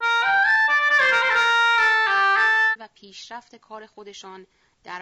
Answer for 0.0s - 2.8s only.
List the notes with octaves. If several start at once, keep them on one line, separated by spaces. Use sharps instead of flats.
A#4
G5
A5
D5
D5
C5
A#4
C5
A4
A#4
A4
G4
A4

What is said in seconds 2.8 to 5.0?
و پیشرفت کار خودشان در